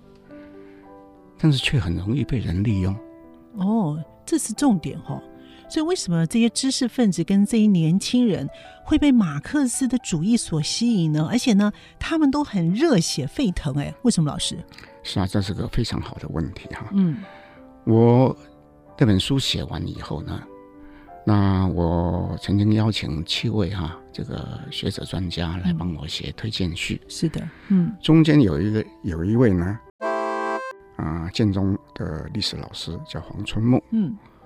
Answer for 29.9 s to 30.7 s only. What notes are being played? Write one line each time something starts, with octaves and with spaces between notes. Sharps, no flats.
A3 E4 G4 C5